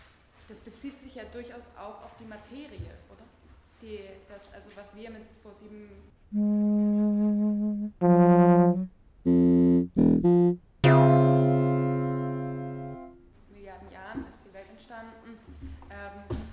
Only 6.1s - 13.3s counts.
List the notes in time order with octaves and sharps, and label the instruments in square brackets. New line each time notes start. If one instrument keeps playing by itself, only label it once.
[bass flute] G#3
[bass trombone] F3 [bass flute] F#3
[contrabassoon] F2
E1
F3
[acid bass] C#3 [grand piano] C4 F4 E5